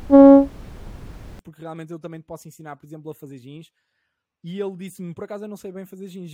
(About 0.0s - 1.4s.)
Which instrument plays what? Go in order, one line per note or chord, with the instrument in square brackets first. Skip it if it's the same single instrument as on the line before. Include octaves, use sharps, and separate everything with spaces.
[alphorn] C#4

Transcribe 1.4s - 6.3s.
Porque realmente eu também te posso ensinar, por exemplo, a fazer jeans. E ele disse-me: Por acaso eu não sei bem fazer jeans.